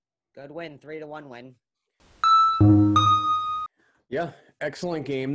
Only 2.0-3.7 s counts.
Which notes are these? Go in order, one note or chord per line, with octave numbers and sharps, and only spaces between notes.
E6
G#2
D#6